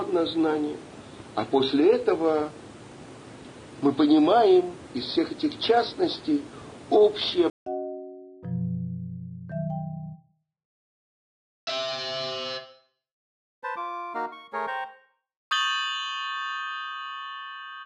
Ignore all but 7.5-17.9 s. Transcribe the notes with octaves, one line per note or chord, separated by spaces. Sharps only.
C#4 F#4 D#5 F#5
F#2 B2 E3 F3
D#3 F#3 E5
G5
C5 E5
B4 C5 A5
F4 D6
A#3 D#4 F#4 F5
C#6
A3 G#4 A#4 C#5
C5 G5 A#5 C#6
C#6 D#6 G6 A6 F#7 G7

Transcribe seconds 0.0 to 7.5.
одно знание, а после этого мы понимаем из всех этих частностей общее